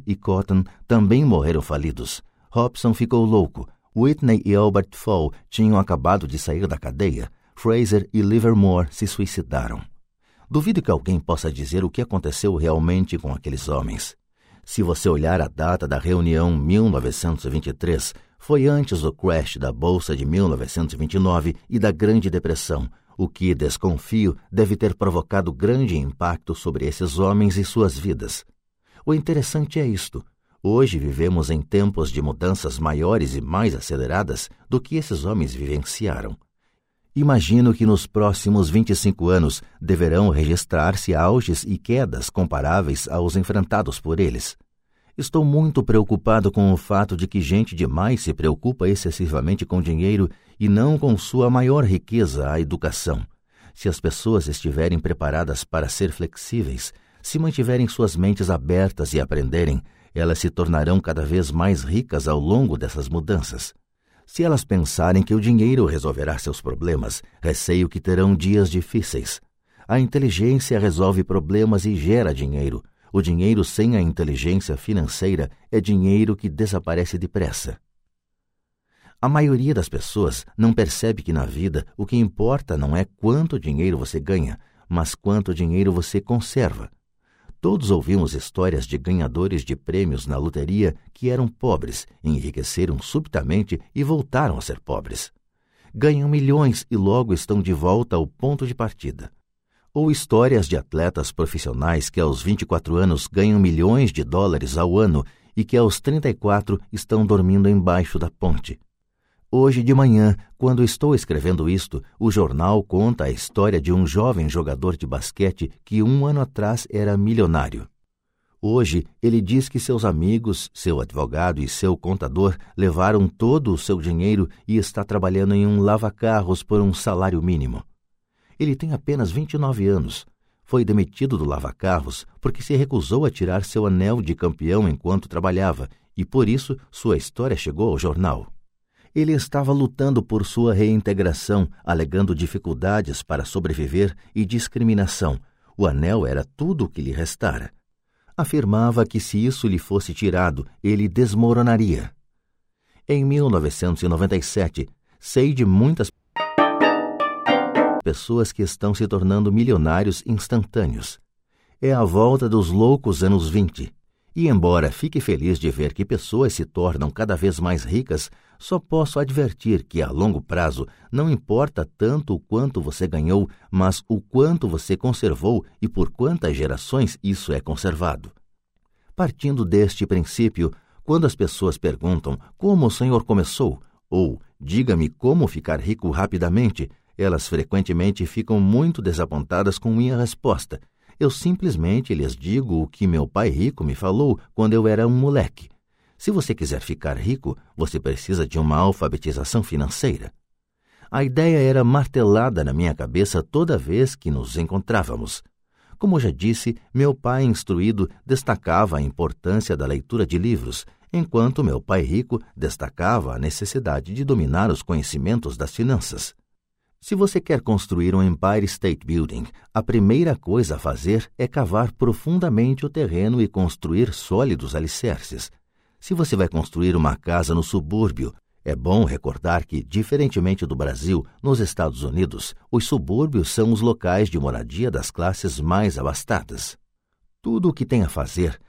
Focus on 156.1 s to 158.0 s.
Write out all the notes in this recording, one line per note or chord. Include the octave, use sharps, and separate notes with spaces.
D#5 A#5
D4 E4 A4 D5 D#5 G5
B3 D4 D#4 G#4 A5 A#5
D5
B3 C4 D4 F5 G5 A#5
B3 C4 D4 D#4 A4